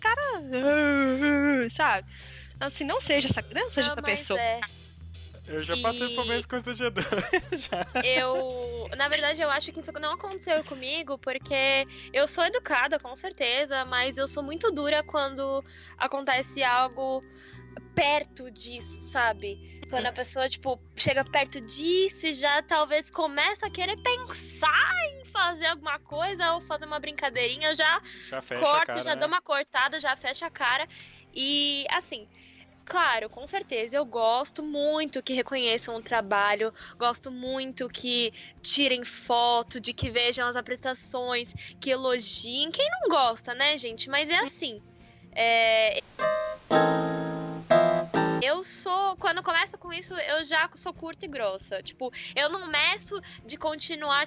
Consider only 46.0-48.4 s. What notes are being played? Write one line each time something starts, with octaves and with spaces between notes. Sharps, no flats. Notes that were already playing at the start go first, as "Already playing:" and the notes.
C5 D5 D#5
A1 C4 D#4 A4 A#4 G#5
E3 F3 B3 E4 C5 D#5
A1 G3 G5 A5 A#5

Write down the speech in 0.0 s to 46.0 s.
caras. Sabe? Então, assim, não seja essa, não seja Não, essa pessoa. é. Eu já passei por E- menos constrangedor. já. Eu, na verdade, eu acho que isso não aconteceu comigo porque eu sou educada, com certeza, mas eu sou muito dura quando acontece algo perto disso, sabe? Quando a pessoa, tipo, chega perto disso e já talvez começa a querer pensar em fazer alguma coisa ou fazer uma brincadeirinha, eu já Já corto, cara, já né? dou uma cortada, já fecha a cara. E assim, claro, com certeza, eu gosto muito que reconheçam o trabalho, gosto muito que tirem foto, de que vejam as apresentações, que elogiem. Quem não gosta, né, gente? Mas é assim. É,